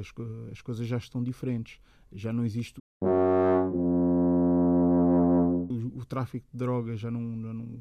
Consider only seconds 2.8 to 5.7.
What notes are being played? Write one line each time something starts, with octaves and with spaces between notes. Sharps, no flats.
F#2
F2